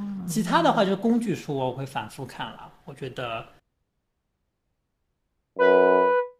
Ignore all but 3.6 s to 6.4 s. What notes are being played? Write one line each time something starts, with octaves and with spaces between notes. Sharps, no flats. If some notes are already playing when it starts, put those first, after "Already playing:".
F#2 B4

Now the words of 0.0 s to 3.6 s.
其他的话就是工具书，我会反复看了，我觉得，